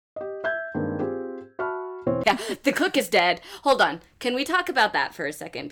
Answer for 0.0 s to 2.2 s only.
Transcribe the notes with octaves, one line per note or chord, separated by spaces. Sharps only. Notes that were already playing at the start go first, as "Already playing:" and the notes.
G4 D#5
E5 G6 G#6
G2 D#3 G#3 A#3 C4
C4 F4 G4 G#4
F#4 E5 A5 B5 C#6 F6
E1 E3 C4 C#5